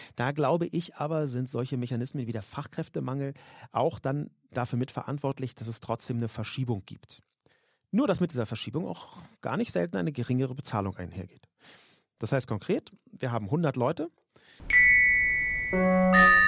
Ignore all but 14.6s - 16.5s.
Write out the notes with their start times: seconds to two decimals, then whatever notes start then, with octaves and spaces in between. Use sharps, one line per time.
14.70 B6 C#7
15.73 F#3
16.13 D#6 A6 A#6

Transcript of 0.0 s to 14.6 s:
Da glaube ich aber, sind solche Mechanismen wie der Fachkräftemangel auch dann dafür mitverantwortlich, dass es trotzdem eine Verschiebung gibt. Nur, dass mit dieser Verschiebung auch gar nicht selten eine geringere Bezahlung einhergeht. Das heißt konkret, wir haben 100 Leute,